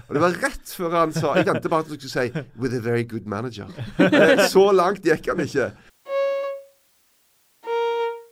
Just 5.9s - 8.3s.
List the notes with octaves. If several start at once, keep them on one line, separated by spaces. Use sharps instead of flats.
C#5
A#4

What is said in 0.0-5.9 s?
Og det var rett før han sa Jeg ventet bare at du skulle si 'with a very good manager'. Eh, så langt gikk han ikke.